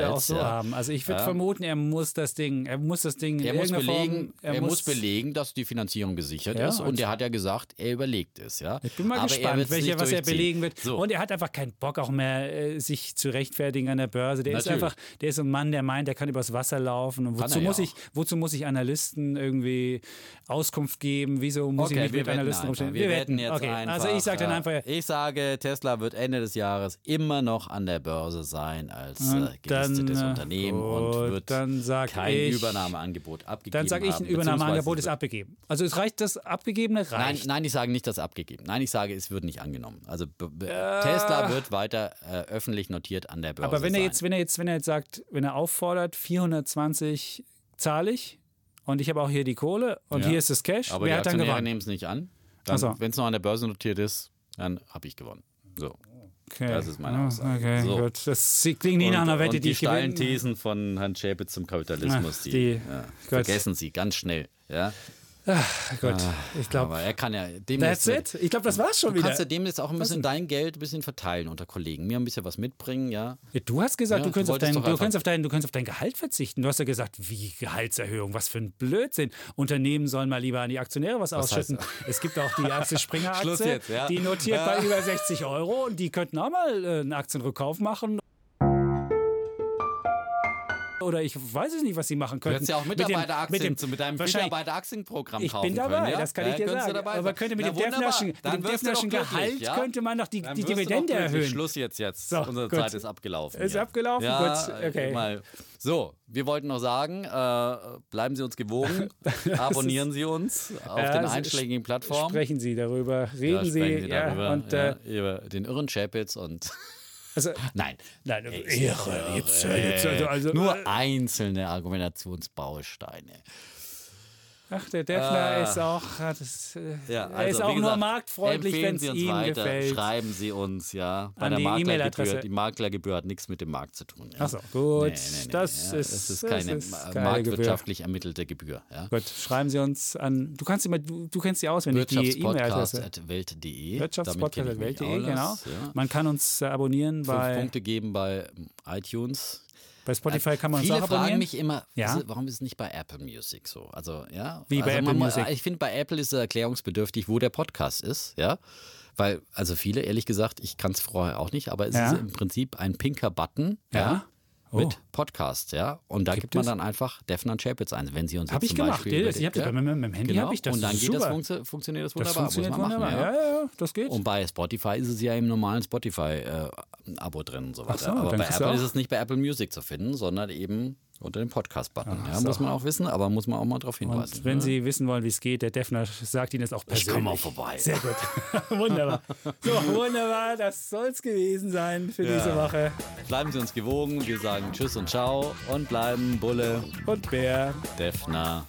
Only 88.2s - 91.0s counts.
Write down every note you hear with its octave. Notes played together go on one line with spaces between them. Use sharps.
C#2
A4
A4
D6
F5
C7
F#6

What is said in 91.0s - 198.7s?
oder ich weiß es nicht, was sie machen Du könnten. hättest ja auch Mit dem- Mitarbeiteraktien mit, dem, mit deinem Mitarbeiteraktienprogramm Ich kaufen bin dabei, können, ja? das kann ich dir du sagen. Aber könnte mit Na, dem Defnerschen, mit Dann dem glücklich, Gehalt ja? könnte man doch die, Dann die Dividende erhöhen. Schluss jetzt, jetzt. So, Unsere gut. Zeit ist abgelaufen. Ist hier. abgelaufen? Ja, Gut, okay. Mal. So, wir wollten noch sagen, äh, bleiben Sie uns gewogen, abonnieren Sie uns auf Ja, den einschlägigen Plattformen. Sprechen Sie darüber, Ja, reden Sie, sprechen Sie ja, darüber, und ja, äh, über den irren Chapitz und also nein. Nein, Ey, irre. Jetzt, jetzt, also, also, Nur äh, einzelne Argumentationsbausteine. Ach, der Defner ist auch, hat es, äh, Ja, er also, ist auch nur gesagt, marktfreundlich, empfehlen wenn es Sie ihm weiter, gefällt. Schreiben Sie uns, ja. Bei An der die Maklergebühr. Die Maklergebühr hat nichts mit dem Markt zu tun. Ja. Ach so, gut. Nee, nee, nee, Das ja, ist- das ist das keine ist keine marktwirtschaftlich ermittelte Gebühr. Ja. Gut, schreiben Sie uns an. Du kannst immer, du, du kennst die auswendig, die E-Mail-Adresse. Wirtschaftspodcast.welt.de. Wirtschaftspodcast.welt.de, genau. Man kann uns äh, abonnieren Fünf bei. Punkte geben bei iTunes. Bei Spotify kann man Viele es auch abonnieren. fragen mich immer, Ja? wieso- warum ist es nicht bei Apple Music so? Also, ja. Wie bei also Apple man, mu- Music? Ich finde, bei Apple ist es erklärungsbedürftig, wo der Podcast ist, ja. Weil, also viele, ehrlich gesagt, ich kann es vorher auch nicht, aber es Ja? ist im Prinzip ein pinker Button, Ja? ja. Oh. Mit Podcast, ja. Und da Gibt gibt, man dann einfach Defner Chapitz ein, wenn sie uns Habe jetzt ich zum gemacht. Beispiel Das- ich hab das ja, meinem- meinem Handy genau. habe ich das. Und dann Das geht das, funktio funktioniert das Das wunderbar. funktioniert muss man wunderbar. machen, ja, ja, ja, das geht. und bei Spotify ist es ja im normalen Spotify-Abo drin und so weiter. so, aber bei Apple ist es nicht bei Apple Music zu finden, sondern eben unter dem Podcast-Button. Ja, so. muss man auch wissen, aber muss man auch mal darauf hinweisen. Und wenn ne? Sie wissen wollen, wie es geht, der Defner sagt Ihnen das auch persönlich. Ich komm mal vorbei. Sehr gut. wunderbar. So, wunderbar. Das soll es gewesen sein für Ja. diese Woche. Bleiben Sie uns gewogen. Wir sagen Tschüss und Ciao und bleiben Bulle, Und Bär Defner.